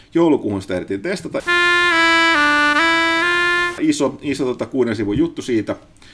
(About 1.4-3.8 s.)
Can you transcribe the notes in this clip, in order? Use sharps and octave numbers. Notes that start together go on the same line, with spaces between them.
F4
E4
D4
D4
E4
F4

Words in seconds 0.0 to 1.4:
joulukuun sitä ehdittiin testata.